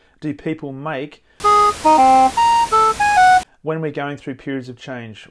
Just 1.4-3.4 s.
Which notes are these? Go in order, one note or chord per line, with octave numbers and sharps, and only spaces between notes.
G#4
D#4
C4
A#5
A4
G#5
F#5